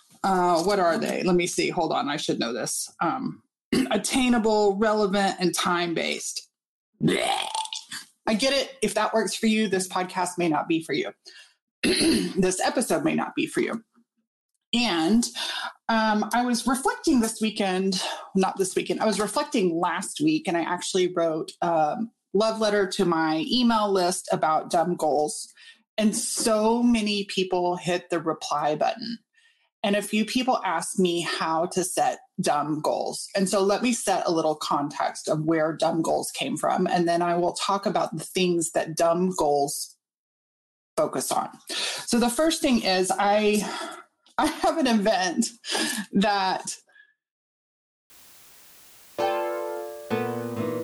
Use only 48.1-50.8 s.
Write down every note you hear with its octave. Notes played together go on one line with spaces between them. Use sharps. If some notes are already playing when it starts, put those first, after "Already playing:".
B3 F4 A4 D5 F#5 G5
A#2 B3 A4
A#2 E3 D#4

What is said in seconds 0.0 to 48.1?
uh, what are they? Let me see. Hold on. I should know this. Um, attainable, relevant, and time based. I get it. If that works for you, this podcast may not be for you. this episode may not be for you. And um, I was reflecting this weekend, not this weekend, I was reflecting last week, and I actually wrote a love letter to my email list about dumb goals. And so many people hit the reply button. And a few people asked me how to set dumb goals. And so let me set a little context of where dumb goals came from. And then I will talk about the things that dumb goals focus on. So the first thing is I I have an event that